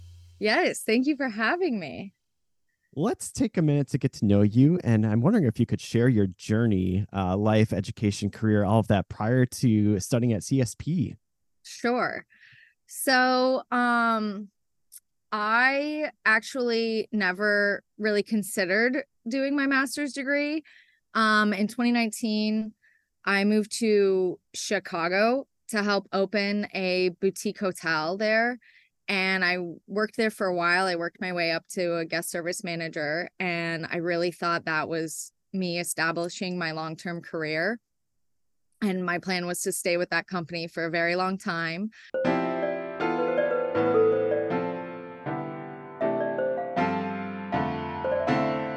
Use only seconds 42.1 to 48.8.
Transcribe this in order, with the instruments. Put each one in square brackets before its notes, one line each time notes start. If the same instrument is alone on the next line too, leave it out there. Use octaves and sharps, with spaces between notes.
[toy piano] C5
[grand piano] F3 C4 E4 G4 [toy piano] D5
[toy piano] E5
D5
[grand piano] E3 B3 F4 A4
[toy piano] B4
C5
D5
B4
C5
[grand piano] A2 E3 B3 [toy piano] B4
[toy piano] B4
A4
C5
D5
[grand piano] F3 C4 F4 A4 [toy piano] F5
[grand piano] D3 G3 B3 E4 G4
[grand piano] C3 E3 A3 D4 G4 [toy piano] E5
[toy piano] D5
C5
F5
[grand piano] G2 F3 C4 F4 A4 [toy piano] F5
[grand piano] F2 D3 A3 [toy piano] F5
[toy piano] C5
D5
E5
[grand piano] D3 A3 C4 E4 [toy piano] F5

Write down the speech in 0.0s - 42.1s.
Yes, thank you for having me let's take a minute to get to know you. And I'm wondering if you could share your journey, uh, life, education, career, all of that prior to studying at CSP. Sure. So, um, I actually never really considered doing my master's degree. Um, in 2019, I moved to Chicago to help open a boutique hotel there and I worked there for a while. I worked my way up to a guest service manager, and I really thought that was me establishing my long term career. And my plan was to stay with that company for a very long time.